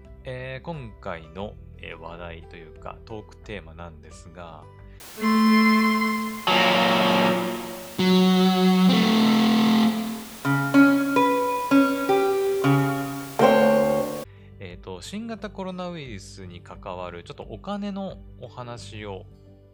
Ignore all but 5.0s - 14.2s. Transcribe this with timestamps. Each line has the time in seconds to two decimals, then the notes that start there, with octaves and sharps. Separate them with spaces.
5.18 A3 C6
6.48 A#2 F#3
7.99 F#3
8.89 A3 C4
10.45 C#3
10.74 C#4
11.16 B4
11.71 C#4
12.09 G4
12.64 C#3
13.39 D2 A#3 C4 C5 C#5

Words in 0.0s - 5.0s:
えー今回の、え話題というか、トークテーマなんですが、